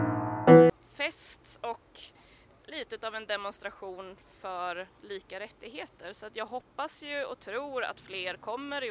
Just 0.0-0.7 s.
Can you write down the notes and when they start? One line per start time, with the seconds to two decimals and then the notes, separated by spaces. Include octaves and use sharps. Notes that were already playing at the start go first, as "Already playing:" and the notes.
Already playing: A#1 G#2
0.47 E3 B3